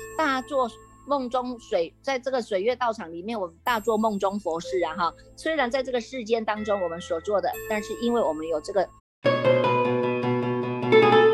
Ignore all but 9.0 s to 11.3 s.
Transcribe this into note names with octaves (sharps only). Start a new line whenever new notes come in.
B2 C#5
B2 C5
B2 B4
B2
B2
B2
B2
B2
B2
A4
B2 G#4
A4